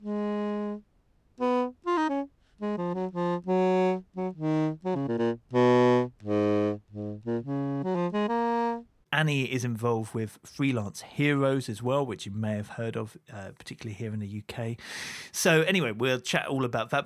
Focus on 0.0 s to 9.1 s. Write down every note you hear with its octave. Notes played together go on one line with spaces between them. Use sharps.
G#3
B3
F4
D#4
C#4
G#3
F3
F#3
F3
F#3
F#3
D#3
F#3
C#3
A#2
A#2
B2
G#2
G#2
A#2
C#3
F#3
F3
G#3
A#3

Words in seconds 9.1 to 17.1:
Annie is involved with Freelance Heroes as well, which you may have heard of, uh, particularly here in the UK. So anyway, we'll chat all about that.